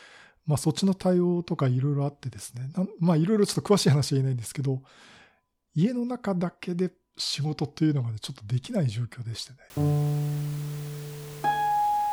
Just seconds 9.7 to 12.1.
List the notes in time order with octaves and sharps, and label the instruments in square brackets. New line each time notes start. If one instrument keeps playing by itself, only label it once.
[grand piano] D3
[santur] G#5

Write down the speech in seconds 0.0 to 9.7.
まあそっちの対応とかいろいろあってですね、まあいろいろちょっと詳しい話は言えないんですけど、家の中だけで仕事っていうのがね、ちょっとできない状況でしてね。